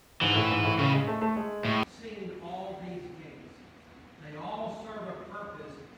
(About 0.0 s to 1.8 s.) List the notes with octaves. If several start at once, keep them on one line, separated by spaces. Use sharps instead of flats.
G#2 E3
A2
G#2
A2
A2 C#3
G#3
A3
A3
G#3
A2